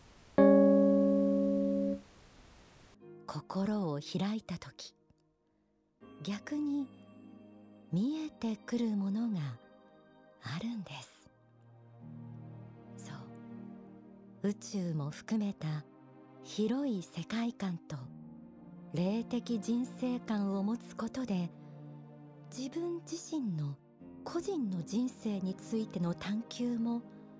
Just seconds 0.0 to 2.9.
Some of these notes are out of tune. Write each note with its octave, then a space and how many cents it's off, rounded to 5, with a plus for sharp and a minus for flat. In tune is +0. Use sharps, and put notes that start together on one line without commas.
G3 +35 C#4 +0 C#5 +0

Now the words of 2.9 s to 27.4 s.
心を開いた時逆に見えてくるものがあるんです。そう。宇宙も含めた広い世界観と霊的人生観を持つことで自分自身の個人の人生についての探求も